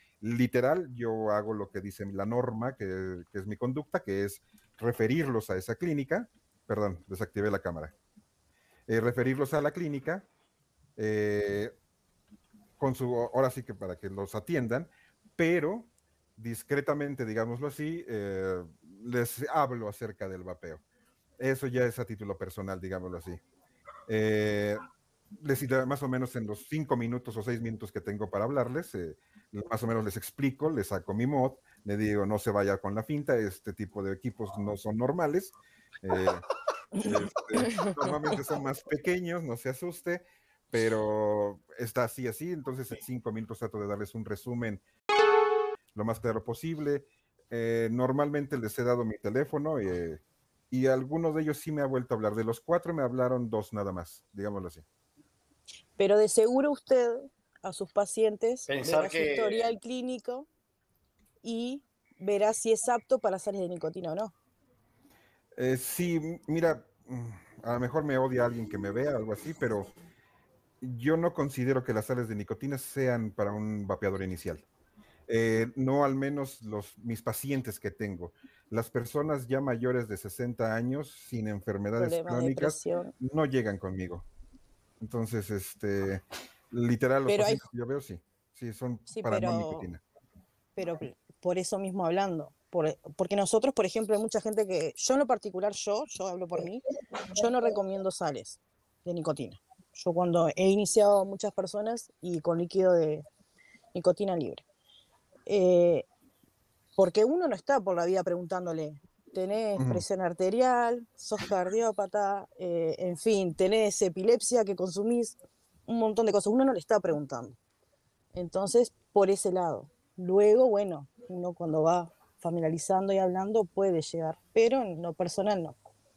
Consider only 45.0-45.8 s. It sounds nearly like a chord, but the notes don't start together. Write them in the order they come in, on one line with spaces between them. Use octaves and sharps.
G#4 C#6 F#5 A4